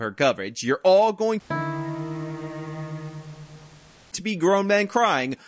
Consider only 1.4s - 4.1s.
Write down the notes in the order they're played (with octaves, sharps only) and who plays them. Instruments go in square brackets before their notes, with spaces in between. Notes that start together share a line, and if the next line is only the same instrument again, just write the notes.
[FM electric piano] D3 [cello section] D#3 [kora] E4